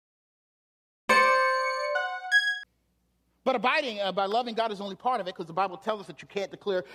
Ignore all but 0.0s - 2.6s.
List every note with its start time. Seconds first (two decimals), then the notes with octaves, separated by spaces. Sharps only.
1.09 C5 D5 C#7
1.95 F#5
2.32 G#6